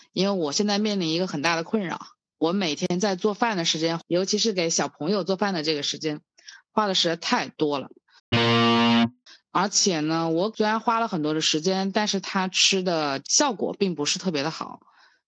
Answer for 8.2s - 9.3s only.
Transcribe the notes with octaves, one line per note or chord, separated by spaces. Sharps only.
A#2 A#3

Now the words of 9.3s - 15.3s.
而且呢，我虽然花了很多的时间，但是他吃的效果并不是特别的好。